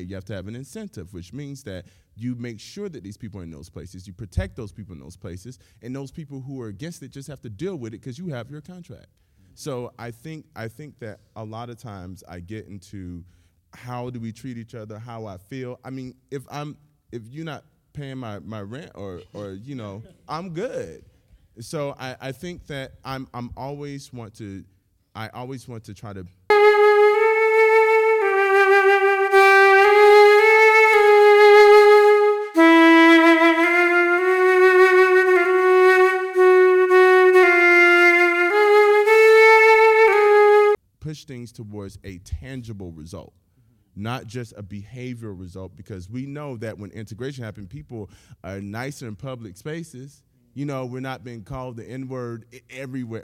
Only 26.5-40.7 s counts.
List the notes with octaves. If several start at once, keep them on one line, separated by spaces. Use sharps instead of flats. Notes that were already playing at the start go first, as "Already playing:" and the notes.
Already playing: G#4
A4
G4
G4
G#4
A4
G#4
E4
F4
F#4
F#4
F4
F#4
F#4
F#4
F#4
F4
G#4
A4
G4
G#4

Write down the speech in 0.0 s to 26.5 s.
You have to have an incentive which means that you make sure that these people are in those places. You protect those people in those places. And those people who are against it just have to deal with it because you have your contract so I think I think that a lot of times I get into how do we treat each other, how I feel. I mean, if I'm if you're not paying my, my rent or or you know, I'm good. So I, I think that I'm I'm always want to I always want to try to